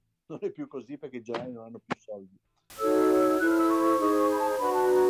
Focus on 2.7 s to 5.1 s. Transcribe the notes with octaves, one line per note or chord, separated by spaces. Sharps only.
D#4 F#4 A4 C#5 E6
E4 A4 C5 F#6
F6
E6
C#6
D#4 G#4 C5
B5
A5
A#5
D4 F#4 B4 B5
A5
A#5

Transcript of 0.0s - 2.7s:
non è più così perché i giornali non hanno più soldi,